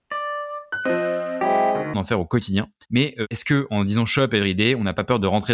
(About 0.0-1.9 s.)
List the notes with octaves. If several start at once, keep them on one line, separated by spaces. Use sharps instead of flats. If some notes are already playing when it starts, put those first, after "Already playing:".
D5
F#6
F3 C4 D#5
F#3 G#3 C4 E4 G4 D#5
D2 D#3